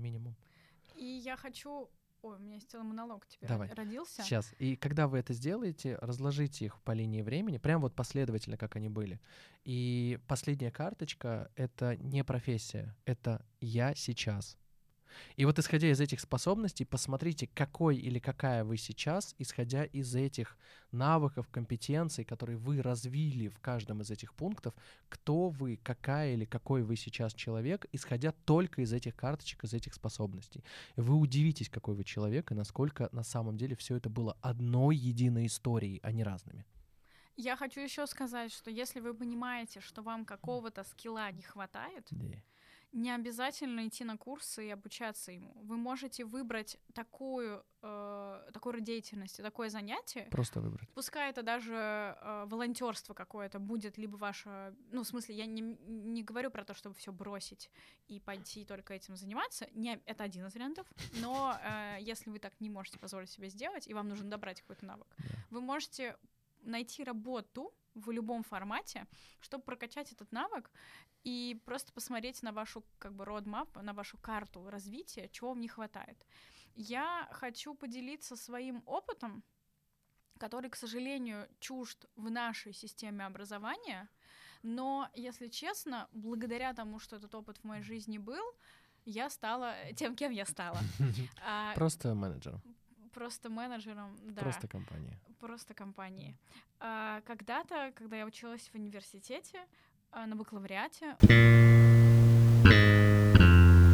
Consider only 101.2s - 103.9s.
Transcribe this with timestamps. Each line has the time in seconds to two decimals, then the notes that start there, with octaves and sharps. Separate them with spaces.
101.23 G#2
101.29 A#2
102.65 F#2
102.70 G#2
103.35 F#2
103.39 F2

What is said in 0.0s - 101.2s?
минимум. И я хочу Ой, у меня есть целый монолог теперь Давай. родился. Сейчас. И когда вы это сделаете, разложите их по линии времени, прям вот последовательно, как они были. И последняя карточка— это не профессия, это «я сейчас». И вот исходя из этих способностей, посмотрите, какой или какая вы сейчас, исходя из этих навыков, компетенций, которые вы развили в каждом из этих пунктов, кто вы, какая или какой вы сейчас человек, исходя только из этих карточек, из этих способностей. Вы удивитесь, какой вы человек и насколько на самом деле все это было одной единой историей, а не разными. Я хочу еще сказать, что если вы понимаете, что вам какого-то скилла не хватает, yeah не обязательно идти на курсы и обучаться ему. Вы можете выбрать такую, э, такой род деятельности, такое занятие. Просто выбрать. Пускай это даже э, волонтерство какое-то будет, либо ваше... Ну, в смысле, я не, не говорю про то, чтобы все бросить и пойти только этим заниматься. Не, это один из вариантов. Но э, если вы так не можете позволить себе сделать, и вам нужно добрать какой-то навык, Да. вы можете найти работу в любом формате, чтобы прокачать этот навык и просто посмотреть на вашу как бы roadmap, на вашу карту развития, чего вам не хватает. Я хочу поделиться своим опытом, который, к сожалению, чужд в нашей системе образования, но, если честно, благодаря тому, что этот опыт в моей жизни был, я стала тем, кем я стала. А, Просто менеджером. Просто менеджером, да Просто компания. просто компании. А, Когда-то, когда я училась в университете, а, на бакалавриате,